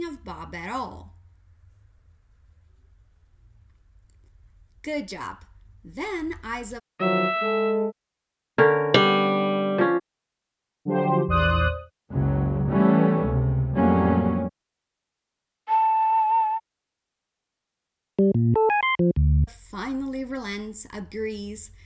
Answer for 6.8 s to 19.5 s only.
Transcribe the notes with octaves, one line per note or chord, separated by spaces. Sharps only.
D#3 F3 F#3 E5
G#3 A4
D3 C#4 A#4
G3 B3
F3 C#4
D3 F3 F#3 G4 C5
A#1 E2 C5 D5 D#6 F#6
F#1 C#2 C#3 F#3
E3 G3 A3 B3 C#4
C#2 C3
F2 A2 F#3 G3 A#3 C#4
A5
G3
A#2
A4
G#5
C6
F3
D2